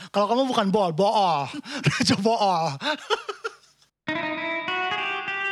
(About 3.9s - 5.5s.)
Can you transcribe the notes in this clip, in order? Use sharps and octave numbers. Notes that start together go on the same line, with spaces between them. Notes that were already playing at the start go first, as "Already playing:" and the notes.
D#4
E4
D#4
E4
F#4
G#4
G4
G4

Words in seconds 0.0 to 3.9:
Kalau kamu bukan bol, bool. Raja bool.